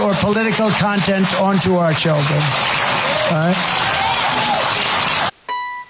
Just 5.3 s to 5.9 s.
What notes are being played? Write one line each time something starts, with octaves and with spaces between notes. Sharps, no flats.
B5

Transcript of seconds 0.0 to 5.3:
or political content onto our children. All right?